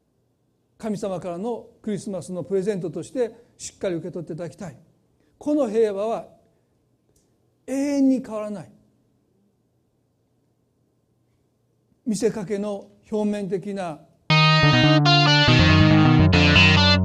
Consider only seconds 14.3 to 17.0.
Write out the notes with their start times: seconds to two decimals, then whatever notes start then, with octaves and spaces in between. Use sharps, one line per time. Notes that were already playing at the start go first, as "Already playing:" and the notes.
Already playing: D#3 D#4
14.63 D3
14.73 B2
14.83 D3
15.06 F4
15.27 D4
15.48 B2 D#3
15.59 F2
15.69 F#2
15.80 G#2
15.91 G#2
16.05 B2
16.19 F#2
16.33 F2 D3
16.55 F#2 D#3
16.77 D4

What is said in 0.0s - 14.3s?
神様からのクリスマスのプレゼントとしてしっかり受け取っていただきたい。この平和は永遠に変わらない。見せかけの表面的な